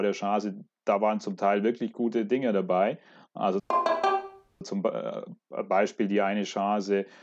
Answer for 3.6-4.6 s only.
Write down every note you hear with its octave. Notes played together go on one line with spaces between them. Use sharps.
F4
E4
G4